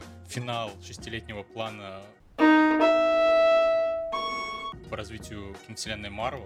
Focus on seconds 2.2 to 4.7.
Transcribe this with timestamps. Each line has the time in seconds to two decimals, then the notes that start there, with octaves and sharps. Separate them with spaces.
2.38 D#4
2.81 E5
4.13 C#6